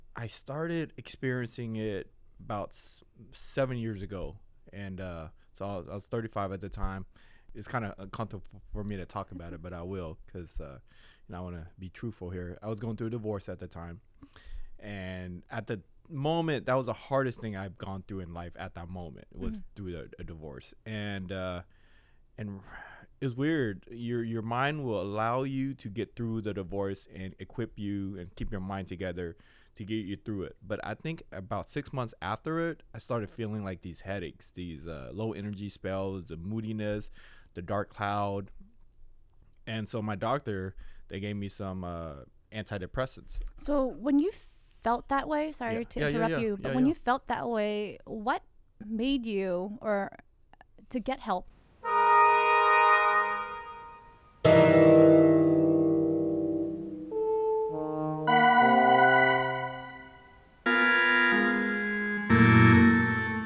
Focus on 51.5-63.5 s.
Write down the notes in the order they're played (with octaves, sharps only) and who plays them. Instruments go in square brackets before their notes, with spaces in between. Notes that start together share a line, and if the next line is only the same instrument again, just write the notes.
[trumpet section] G#3 G#4 A#4 B4 D#6
[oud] G2 D#3 E3
[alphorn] A4
D#3
[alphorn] A#3 [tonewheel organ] F#5 B5
[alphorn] C3
[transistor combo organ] B3 F4 A#4 F5 G#5
G#3
F#2 A#2 A3 A#3 E4
A3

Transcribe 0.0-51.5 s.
I started experiencing it about s- seven years ago, and uh, so I was, I was, 35 at the time. It's kind of uncomfortable for me to talk about it, but I will because uh, you know I want to be truthful here. I was going through a divorce at the time, and at the moment that was the hardest thing I've gone through in life. At that moment was mm-hmm. through a, a, divorce, and uh, and it's weird. Your your mind will allow you to get through the divorce and equip you and keep your mind together to get you through it. But I think about six months after it, I started feeling like these headaches, these uh, low energy spells, the moodiness, the dark cloud. And so my doctor, they gave me some uh, antidepressants. So when you felt that way, sorry yeah. to yeah, interrupt yeah, you, but when you felt that way, what made you or to get help?